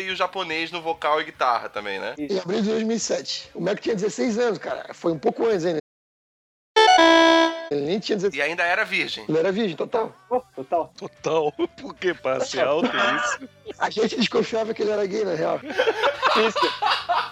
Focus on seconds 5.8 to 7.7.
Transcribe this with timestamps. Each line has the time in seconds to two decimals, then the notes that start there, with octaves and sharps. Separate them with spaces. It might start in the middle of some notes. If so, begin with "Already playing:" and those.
6.76 A4
6.87 F#5
6.98 E4